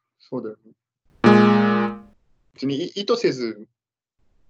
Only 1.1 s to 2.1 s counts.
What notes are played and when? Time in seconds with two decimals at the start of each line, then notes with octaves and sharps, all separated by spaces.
1.24 A#2 G#3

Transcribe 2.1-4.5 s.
別に意意図せず